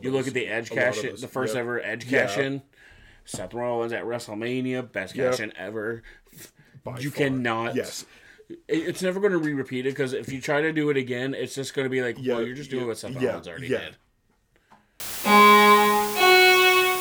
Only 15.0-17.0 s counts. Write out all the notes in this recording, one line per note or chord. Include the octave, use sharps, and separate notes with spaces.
G#3
F#4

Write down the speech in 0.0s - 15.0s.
you look at the Edge cash in, the first Yep. ever Edge Yeah. in. Seth Rollins at WrestleMania, best Yep. cash in ever. By you far. cannot. Yes, it's never going to be repeated because if you try to do it again, it's just going to be like, Yeah, well, you're just doing yeah, what Seth yeah, Rollins already yeah.